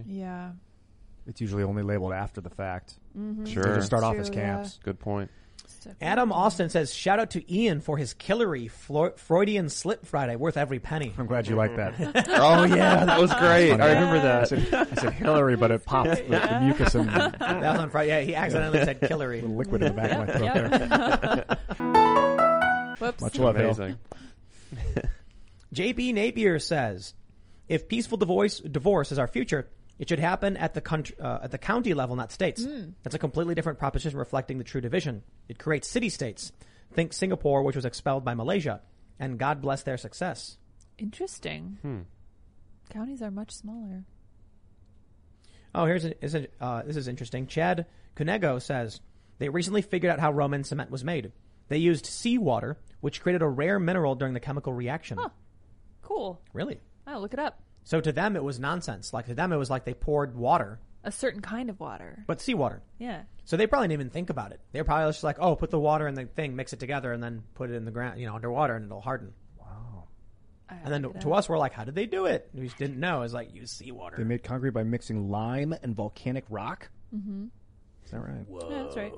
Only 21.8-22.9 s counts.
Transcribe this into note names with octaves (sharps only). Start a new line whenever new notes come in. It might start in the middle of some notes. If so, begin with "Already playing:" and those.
Already playing: E3 B3
A4 A5
B5
C#5 C#6
E5 E6
F#5 F#6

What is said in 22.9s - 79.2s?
Whoops. Much love, Hill. Amazing. JB Napier says, if peaceful divorce, divorce is our future, it should happen at the country, uh, at the county level, not states. That's a completely different proposition reflecting the true division. It creates city states. Think Singapore, which was expelled by Malaysia, and God bless their success. Interesting. Hmm. Counties are much smaller. Oh, here's a, is a, uh, this is interesting. Chad Cunego says they recently figured out how Roman cement was made. They used seawater, which created a rare mineral during the chemical reaction. Huh. Cool. Really? Oh, look it up. So to them, it was nonsense. Like to them, it was like they poured water, A certain kind of water. but seawater. Yeah. So they probably didn't even think about it. They were probably just like, oh, put the water in the thing, mix it together, and then put it in the ground, you know, underwater, and it'll harden. I And then to, to us, we're like, how did they do it? We just didn't know. It's like use seawater. They made concrete by mixing lime and volcanic rock. Mm-hmm. Is that right? Yeah, that's right.